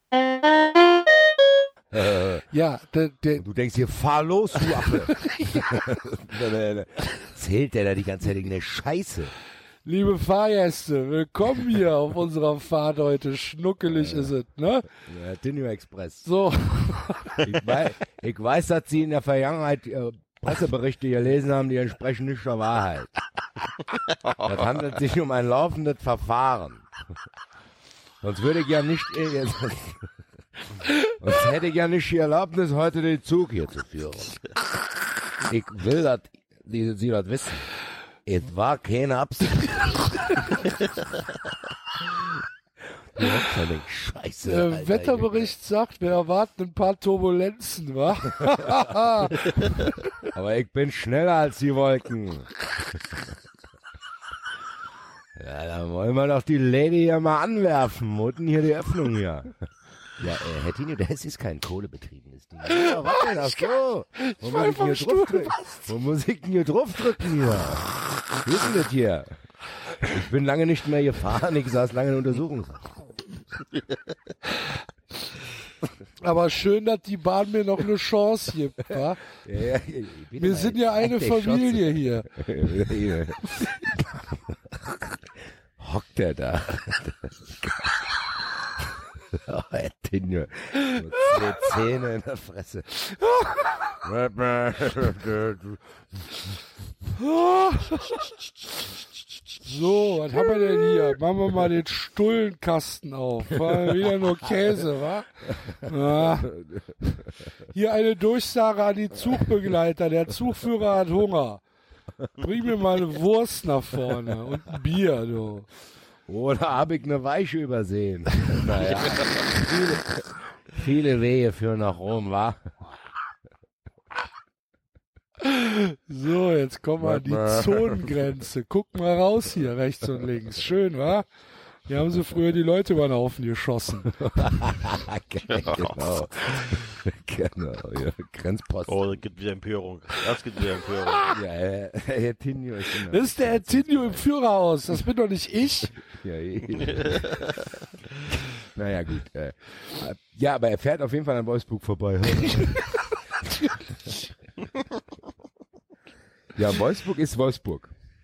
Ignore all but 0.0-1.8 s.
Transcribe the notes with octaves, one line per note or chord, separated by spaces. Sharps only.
C4
D#4
F4
D#5
C#5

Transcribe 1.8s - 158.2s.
äh, ja, der, der, du denkst hier, fahr los, du Affe. Äh, Zählt der da die ganze Zeit irgendeine Scheiße. Liebe Fahrgäste, willkommen hier auf unserer Fahrt heute. Schnuckelig ist es, ne? Ja, Tinio Express. So. Ich weiß, ich weiß, dass Sie in der Vergangenheit äh, Presseberichte gelesen haben, die entsprechen nicht der Wahrheit. Das handelt sich um ein laufendes Verfahren. Sonst würde ich ja nicht, äh, sonst hätte ich ja nicht die Erlaubnis, heute den Zug hier zu führen. Ich will, dass Sie das wissen. Es war keine Absicht. Scheiße. Der Alter, Wetterbericht sagt, wir erwarten ein paar Turbulenzen, wa? Aber ich bin schneller als die Wolken. Ja, dann wollen wir doch die Lady hier mal anwerfen. Unten hier die Öffnung hier. Ja, äh, Herr Tino, das ist kein kohlebetriebenes Ding. Ja, was denn? Ach so. Wo muss ich denn hier drauf drücken? Wo muss ich denn hier drauf drücken hier? Wie ist denn das hier? Ich bin lange nicht mehr gefahren. Ich saß lange in Untersuchungshaft. Aber schön, dass die Bahn mir noch eine Chance gibt? Ja, ja, Wir sind ja eine Familie hier. Hockt der da? Er zwei Zähne in der Fresse. So, was haben wir denn hier? Machen wir mal den Stullenkasten auf. War wieder nur Käse, wa? Ja. Hier eine Durchsage an die Zugbegleiter. Der Zugführer hat Hunger. Bring mir mal eine Wurst nach vorne und ein Bier, du. Oder habe ich eine Weiche übersehen? Naja, viele, viele Wege führen nach Rom, wa? So, jetzt kommen wir an die Zonengrenze. Guck mal raus hier, rechts und links. Schön, wa? Hier haben sie früher die Leute über den Haufen geschossen. genau. genau, ja, Grenzpost. Oh, das gibt wieder Empörung. Das gibt wieder Empörung. Ja, äh, Herr Tinio ist immer. Das ist der Erzinio im Führerhaus. Das bin doch nicht ich. Ja, eh. naja, gut. Ja, aber er fährt auf jeden Fall an Wolfsburg vorbei. ja, Wolfsburg ist Wolfsburg.